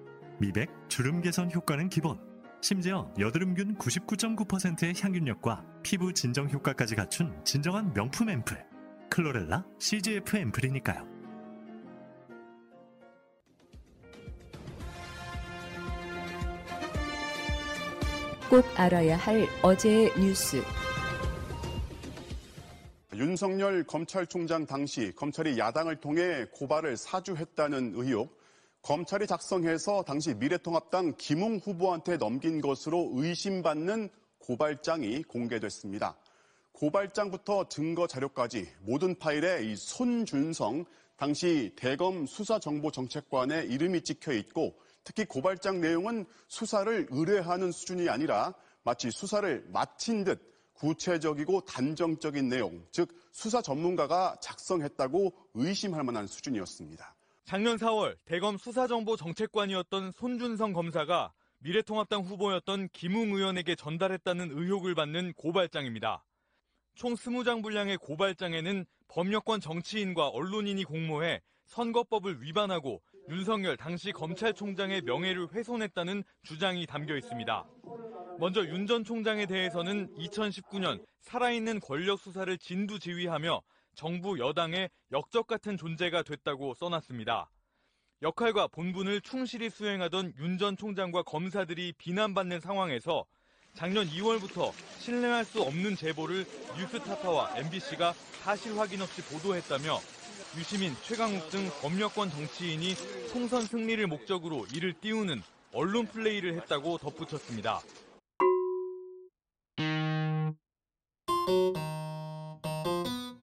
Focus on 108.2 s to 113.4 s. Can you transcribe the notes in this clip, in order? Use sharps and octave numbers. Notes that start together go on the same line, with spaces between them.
F#4 B5
D#3
F4
F#3
D#3
D#3
F3
B3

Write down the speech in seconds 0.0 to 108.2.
미백, 주름 개선 효과는 기본. 심지어 여드름균 99.9%의 향균력과 피부 진정 효과까지 갖춘 진정한 명품 앰플. 클로렐라 CGF 앰플이니까요. 꼭 알아야 할 어제의 뉴스. 윤석열 검찰총장 당시 검찰이 야당을 통해 고발을 사주했다는 의혹, 검찰이 작성해서 당시 미래통합당 김웅 후보한테 넘긴 것으로 의심받는 고발장이 공개됐습니다. 고발장부터 증거 자료까지 모든 파일에 이 손준성 당시 대검 수사정보정책관의 이름이 찍혀 있고 특히 고발장 내용은 수사를 의뢰하는 수준이 아니라 마치 수사를 마친 듯 구체적이고 단정적인 내용, 즉 수사 전문가가 작성했다고 의심할 만한 수준이었습니다. 작년 4월 대검 수사정보 정책관이었던 손준성 검사가 미래통합당 후보였던 김웅 의원에게 전달했다는 의혹을 받는 고발장입니다. 총 20장 분량의 고발장에는 법여권 정치인과 언론인이 공모해 선거법을 위반하고 윤석열 당시 검찰총장의 명예를 훼손했다는 주장이 담겨 있습니다. 먼저 윤 전 총장에 대해서는 2019년 살아있는 권력 수사를 진두지휘하며 정부 여당의 역적 같은 존재가 됐다고 써놨습니다. 역할과 본분을 충실히 수행하던 윤 전 총장과 검사들이 비난받는 상황에서 작년 2월부터 신뢰할 수 없는 제보를 뉴스타파와 MBC가 사실 확인 없이 보도했다며 유시민, 최강욱 등 법여권 정치인이 총선 승리를 목적으로 이를 띄우는 언론 플레이를 했다고 덧붙였습니다.